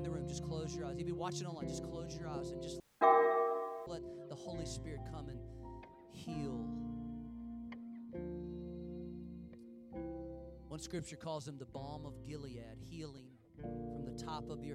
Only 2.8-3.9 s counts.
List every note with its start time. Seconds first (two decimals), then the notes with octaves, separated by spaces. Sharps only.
3.01 D4 F#4 A#4 E5 G5 D6